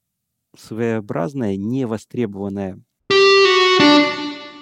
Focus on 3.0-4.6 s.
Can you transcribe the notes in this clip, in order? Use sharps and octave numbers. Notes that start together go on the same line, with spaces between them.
G4
F#4
D4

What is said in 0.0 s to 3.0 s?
своеобразная, невостребованная